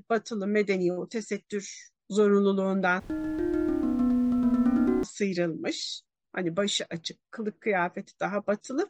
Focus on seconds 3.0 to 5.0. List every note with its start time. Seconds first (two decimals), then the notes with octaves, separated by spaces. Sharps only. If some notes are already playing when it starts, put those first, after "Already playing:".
3.10 D#4
3.24 D#4
3.39 F4
3.54 D#4
3.68 C#4
3.83 B3
3.99 B3
4.10 B3
4.32 B3
4.43 A#3
4.54 B3
4.66 C#4
4.76 D#4
4.87 F#4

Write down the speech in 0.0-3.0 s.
batılı medeni o tesettür zorunluluğundan